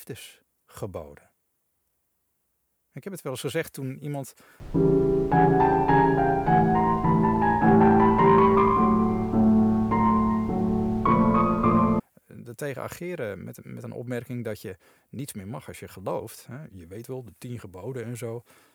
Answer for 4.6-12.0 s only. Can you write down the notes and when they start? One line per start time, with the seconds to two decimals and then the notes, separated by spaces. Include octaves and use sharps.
4.74 C#3 E3 G3
5.31 C#3 E3 G3 F#5 G#5
5.60 G5 A5
5.88 C#3 E3 G3 G#5 A#5
6.17 F5 G5
6.46 A2 E3 G3 F#5 G#5
6.75 A#5 C6
7.03 A2 E3 G3 A5 B5
7.23 A5 B5
7.41 G#5 A#5
7.61 A2 E3 G3 F#5 G#5
7.80 G5 A5
8.00 A5 B5
8.18 A2 E3 G3 A#5 C6
8.38 B5 C#6
8.57 C6 D6
8.76 A2 F#3 A3
9.33 A2 F#3 A3
9.91 A2 F#3 A3 A#5 C6
10.49 A2 F#3 A3
11.05 A#2 F3 A3 B5 C#6
11.34 C#6 D#6
11.63 A#2 F3 A3 C6 D6